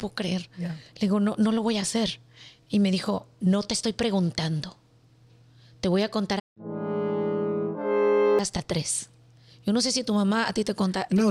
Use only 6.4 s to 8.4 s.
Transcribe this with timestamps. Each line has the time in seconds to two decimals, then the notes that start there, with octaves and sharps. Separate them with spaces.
6.57 A2 E3 G#3 D4
7.73 G#3 D4 G#4 C5 E5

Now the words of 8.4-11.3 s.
hasta tres. Yo no sé si tu mamá a ti te, conta, te No,